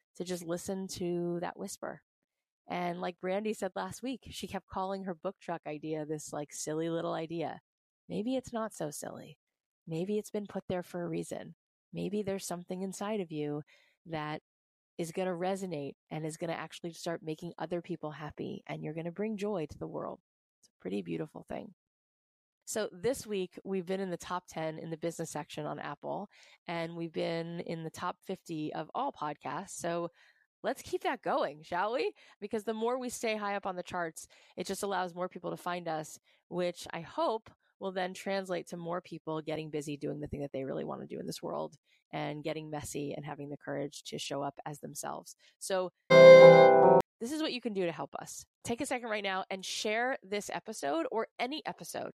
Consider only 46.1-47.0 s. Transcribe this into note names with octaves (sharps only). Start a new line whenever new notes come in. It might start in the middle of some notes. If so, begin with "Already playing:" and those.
Already playing: C3 E3 G3 C5
E3 G3
F#3